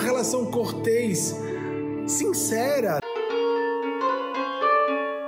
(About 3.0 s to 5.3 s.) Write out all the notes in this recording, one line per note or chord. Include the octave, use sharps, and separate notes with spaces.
F4 A#4
A4
C#4 A#4
A4
C#4
C5
F4 B4
C#4 C5
A4 D5
C#4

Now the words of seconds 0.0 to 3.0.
relação cortês, sincera,